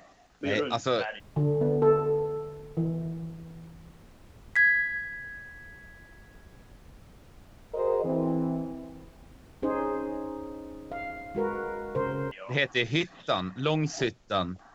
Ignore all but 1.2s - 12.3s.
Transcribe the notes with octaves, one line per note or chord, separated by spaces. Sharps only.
D3
B3
A4
E3
G#6 B6
F#4 G#4 A#4 C5 D#5
E3 C4
C#4 D#4 G#4 C5
F5
G#3 F#4 A#4 B4
C#3 A#4 C5